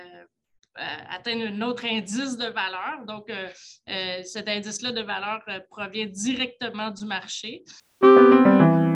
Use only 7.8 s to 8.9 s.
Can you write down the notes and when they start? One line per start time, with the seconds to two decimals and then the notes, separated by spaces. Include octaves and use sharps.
8.03 C4 G4
8.17 B3
8.32 C4
8.45 G3
8.60 E3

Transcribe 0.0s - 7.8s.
atteindre un autre indice de valeur. Donc, cet indice-là de valeur provient directement du marché.